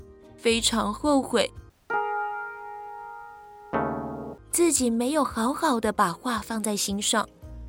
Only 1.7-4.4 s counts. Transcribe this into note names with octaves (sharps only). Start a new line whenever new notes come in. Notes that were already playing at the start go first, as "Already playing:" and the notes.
G#4 A#4
D#2 C#3 A3